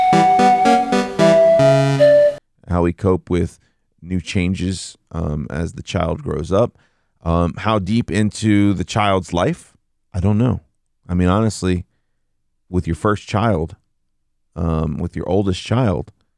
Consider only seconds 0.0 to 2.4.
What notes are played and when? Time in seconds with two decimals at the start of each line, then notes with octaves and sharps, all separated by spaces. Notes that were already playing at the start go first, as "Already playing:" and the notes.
Already playing: F#5
0.13 E3 G3
0.39 G3 B3
0.65 A#3 C#4
0.92 G3 B3
1.19 E3 G3 E5
1.59 C#3
1.99 D5